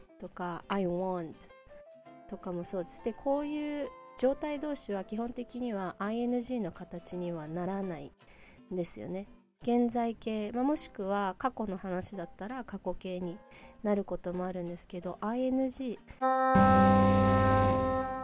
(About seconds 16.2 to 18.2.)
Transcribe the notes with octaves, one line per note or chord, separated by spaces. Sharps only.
C4
E1 G2 G3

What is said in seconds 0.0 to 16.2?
とか I want とかもそうです。でこういう状態動詞は基本的には ing の形にはならない んですよね。現在形、まあ、もしくは過去の話だったら過去形に なることもあるんですけど ing